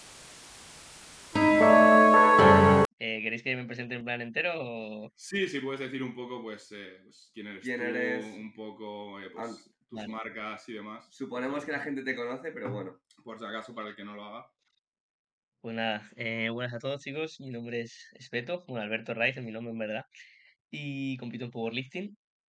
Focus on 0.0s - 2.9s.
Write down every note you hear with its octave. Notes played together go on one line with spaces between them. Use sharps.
D#4 E4
A3 C#5 D5 E5
A4 B4
F#2 C#3 G3 A4 C5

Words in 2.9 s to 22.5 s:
Eh, ¿Queréis que me presente en plan entero o...? Sí, sí, puedes decir un poco, pues, eh, pues quién eres ¿Quién tú, eres? un poco, eh, pues, tus Vale. marcas y demás. Suponemos que la gente te conoce, pero bueno. Por si acaso, para el que no lo haga. Pues nada, eh, buenas a todos chicos. Mi nombre es es Beto, bueno, Alberto Raiz es mi nombre en verdad. Y compito en powerlifting.